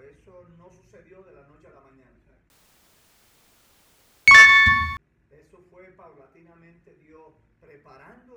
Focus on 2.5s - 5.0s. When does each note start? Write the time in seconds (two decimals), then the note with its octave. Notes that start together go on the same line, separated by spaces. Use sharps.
4.28 C#7
4.31 C#6
4.35 A6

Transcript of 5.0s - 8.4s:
Eso fue paulatinamente Dios preparando